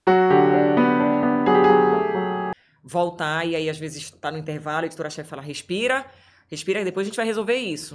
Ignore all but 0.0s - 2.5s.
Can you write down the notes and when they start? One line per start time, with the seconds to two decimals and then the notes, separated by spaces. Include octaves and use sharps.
0.07 F#3 F#4
0.30 D3 G4
0.54 D4
0.77 B3
1.00 D4
1.23 B3
1.46 F#3 G#4
1.54 G4
1.64 F#3 G#4
1.92 A3
2.15 F#3